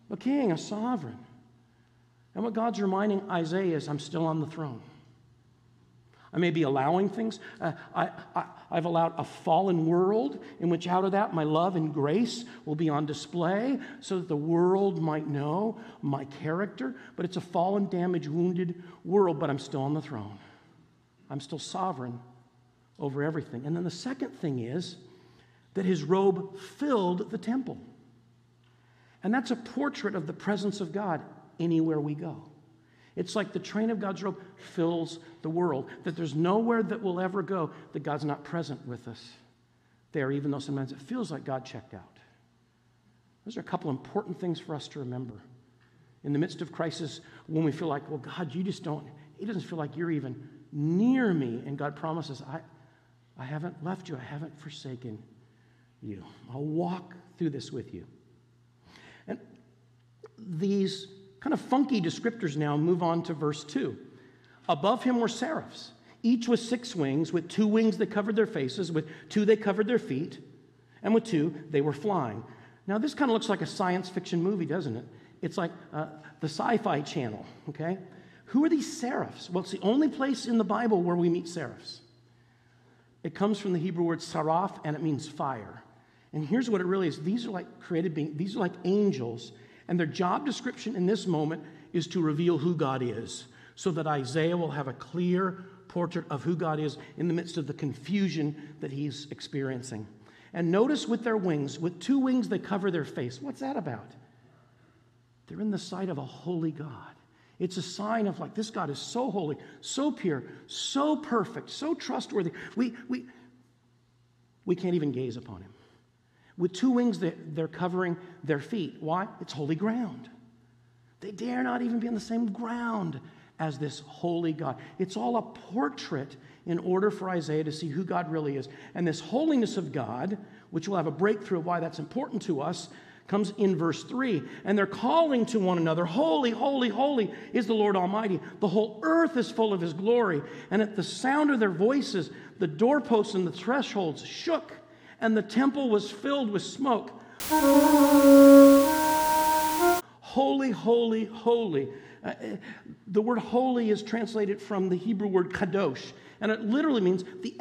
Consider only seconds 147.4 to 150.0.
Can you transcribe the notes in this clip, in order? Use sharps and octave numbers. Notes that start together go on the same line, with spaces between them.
D#4
C#4
D4
D#4
D4
C#4
D4
C#4
D#4
F4